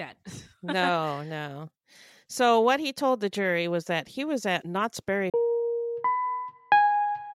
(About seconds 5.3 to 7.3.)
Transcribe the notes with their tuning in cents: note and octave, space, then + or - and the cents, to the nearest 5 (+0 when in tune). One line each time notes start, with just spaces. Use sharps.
A#4 +10
B5 +20
G#5 -10